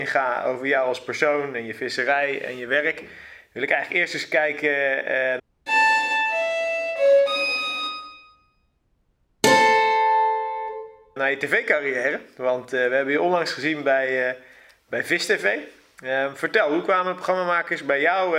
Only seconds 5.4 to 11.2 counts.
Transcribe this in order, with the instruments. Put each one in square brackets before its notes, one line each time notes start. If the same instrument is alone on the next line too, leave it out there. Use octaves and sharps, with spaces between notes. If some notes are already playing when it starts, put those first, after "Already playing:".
[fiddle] A5
E5
C#5
D#6
[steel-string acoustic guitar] A4 C5